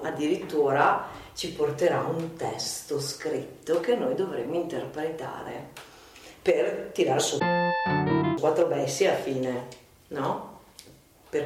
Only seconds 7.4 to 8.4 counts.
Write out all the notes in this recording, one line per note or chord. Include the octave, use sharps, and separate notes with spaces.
F3 C5 A5
F#2 D3
G3 E4 A#4
F4